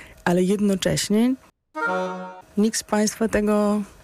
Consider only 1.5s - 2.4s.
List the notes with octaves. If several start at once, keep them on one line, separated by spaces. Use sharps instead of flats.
D#4
A#4
F#3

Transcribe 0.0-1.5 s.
Ale jednocześnie